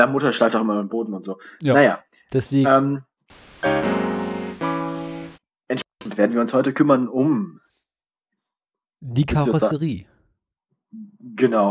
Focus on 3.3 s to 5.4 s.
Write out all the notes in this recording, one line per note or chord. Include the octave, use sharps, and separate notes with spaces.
C#2 D#4 G4 C#5 F5 G6
F#2 F#3 G#3 A#3 C4
E3 C#4 B5 D6